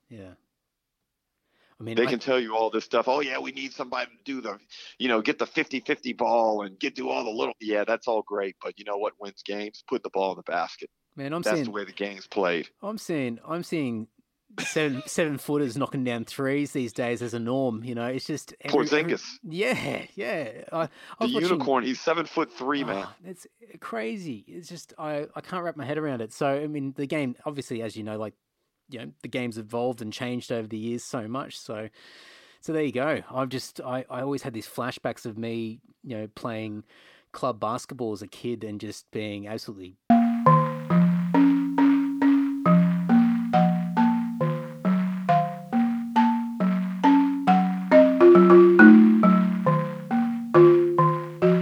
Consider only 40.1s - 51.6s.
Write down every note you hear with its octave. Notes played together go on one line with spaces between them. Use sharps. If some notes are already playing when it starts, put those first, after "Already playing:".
Already playing: A#3 F5
D#3
F3
C#4
C#4
C#4
F3
A#3
F3 F#5
A#3 A5
D#3
F#3
D#3 F5
A#3
A#3 A5
F#3
C#4 A5
F#3 F#5
C4 D#5
F4
F#3
F4
A3 D#4
F#3
D#3
A#3
D#3 F4
D#3
F3 F#4